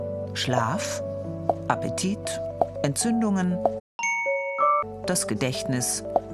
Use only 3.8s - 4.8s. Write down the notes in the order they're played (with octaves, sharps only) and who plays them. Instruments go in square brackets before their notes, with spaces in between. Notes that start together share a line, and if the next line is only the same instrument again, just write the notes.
[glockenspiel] A#5 C#7
[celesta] C#5
D5 D6 E6